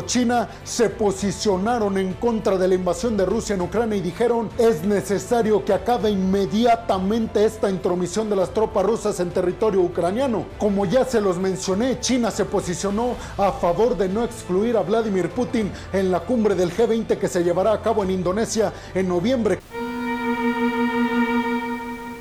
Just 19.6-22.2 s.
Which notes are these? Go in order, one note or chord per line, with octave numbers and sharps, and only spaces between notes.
B3 A#4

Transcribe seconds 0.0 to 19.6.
China, se posicionaron en contra de la invasión de Rusia en Ucrania y dijeron es necesario que acabe inmediatamente esta intromisión de las tropas rusas en territorio ucraniano. Como ya se los mencioné, China se posicionó a favor de no excluir a Vladimir Putin en la cumbre del G20 que se llevará a cabo en Indonesia en noviembre,